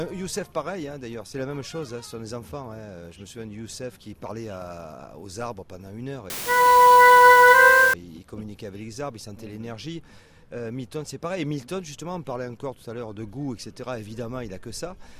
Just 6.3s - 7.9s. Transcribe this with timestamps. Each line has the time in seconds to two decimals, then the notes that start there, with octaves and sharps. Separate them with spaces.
6.49 B4
7.54 C5